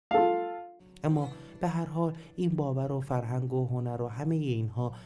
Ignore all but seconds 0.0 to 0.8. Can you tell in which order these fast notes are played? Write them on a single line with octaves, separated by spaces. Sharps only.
F5 A4 F4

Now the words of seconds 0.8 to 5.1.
اما به هر حال این باور و فرهنگ و هنر و همه اینها